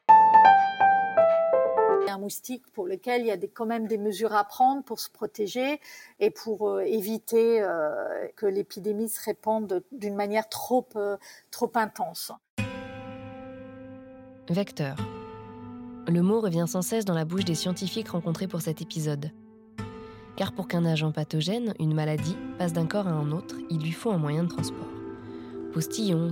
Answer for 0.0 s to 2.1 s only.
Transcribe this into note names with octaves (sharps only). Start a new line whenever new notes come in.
A5
A5
G5
G5
E5
C5
C5
A4
G4